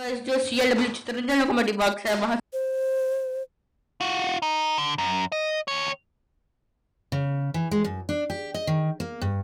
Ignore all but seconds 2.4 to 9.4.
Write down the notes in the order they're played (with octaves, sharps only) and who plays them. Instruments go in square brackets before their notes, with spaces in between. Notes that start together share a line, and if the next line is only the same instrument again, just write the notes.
[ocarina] C5
[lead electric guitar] F4 F#4
D#4
D3
F#2
D#5
D#2 C#5
[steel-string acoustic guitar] C#3
E3
G#3
F#2
D4
G4
D#5
D#3
A#3
G2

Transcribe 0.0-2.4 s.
गाइस जो C L W Chittaranjan locomotive works है, वहाँ